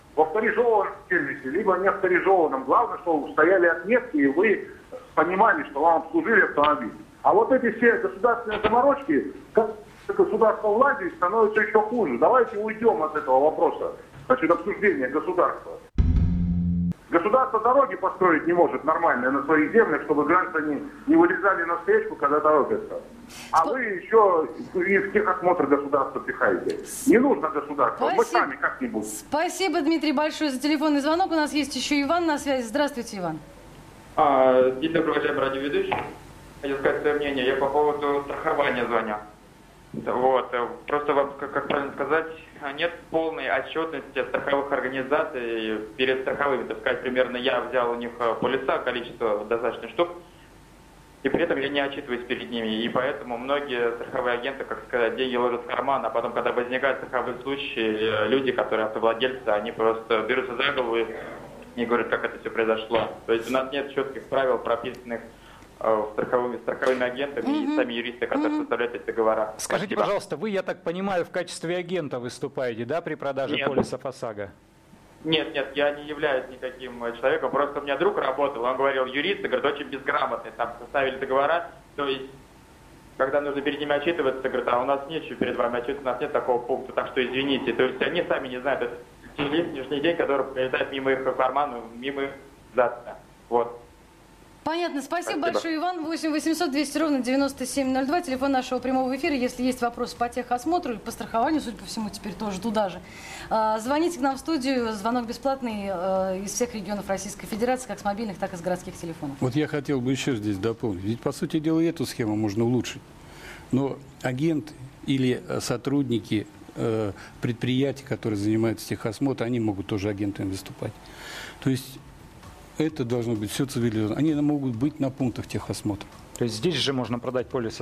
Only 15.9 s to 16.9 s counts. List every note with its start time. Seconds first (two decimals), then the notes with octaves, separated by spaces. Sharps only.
15.98 E2
16.16 F2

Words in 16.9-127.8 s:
Государство дороги построить не может нормально на своих землях, чтобы граждане не вылезали на встречку, когда торопятся. А вы еще и в техосмотр государства пихаете. Не нужно государство, мы Спасибо. сами как-нибудь. Спасибо, Дмитрий, большое за телефонный звонок. У нас есть еще Иван на связи. Здравствуйте, Иван. А, День добрый, уважаемый радиоведущий. Хотел сказать свое мнение. Я по поводу страхования звоню. Вот. э, Просто вам, как, как правильно сказать, нет полной отчетности страховых организаций перед страховыми. Так сказать, примерно я взял у них э, полиса, количество достаточно штук, и при этом я не отчитываюсь перед ними. И поэтому многие страховые агенты, как сказать, деньги ложат в карман, а потом, когда возникают страховые случаи, э, люди, которые автовладельцы, они просто берутся за голову и говорят, как это все произошло. То есть у нас нет четких правил, прописанных страховыми, страховыми агентами и сами юристы, которые составляют эти договора. Скажите, Спасибо. пожалуйста, вы, я так понимаю, в качестве агента выступаете, да, при продаже Нет. полисов ОСАГО? Нет, нет, я не являюсь никаким э, человеком, просто у меня друг работал, он говорил, юристы, говорит, очень безграмотные, там составили договора, то есть, когда нужно перед ними отчитываться, говорит, а у нас нечего перед вами отчитываться, у нас нет такого пункта, так что извините, то есть они сами не знают, это сегодняшний день, который пролетает мимо их кармана, мимо их завтра. Вот. Понятно. Спасибо, Спасибо. большое, Иван. 8 800 200 ровно 9702. Телефон нашего прямого эфира. Если есть вопросы по техосмотру или по страхованию, судя по всему, теперь тоже туда же. А, Звоните к нам в студию. Звонок бесплатный э, из всех регионов Российской Федерации, как с мобильных, так и с городских телефонов. Вот я хотел бы еще здесь дополнить. Ведь, по сути дела, и эту схему можно улучшить. Но агенты или э, сотрудники э, предприятий, которые занимаются техосмотром, они могут тоже агентами выступать. То есть это должно быть все цивилизованно. Они могут быть на пунктах техосмотра. То есть здесь же можно продать полис